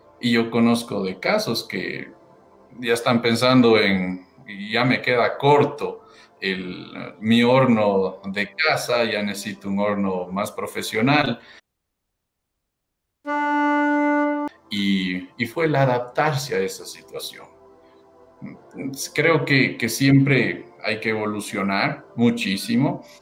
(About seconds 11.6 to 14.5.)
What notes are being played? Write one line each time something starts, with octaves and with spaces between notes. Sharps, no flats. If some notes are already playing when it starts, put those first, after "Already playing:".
D4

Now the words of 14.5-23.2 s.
y, y fue el adaptarse a esa situación. Creo que, que siempre hay que evolucionar muchísimo,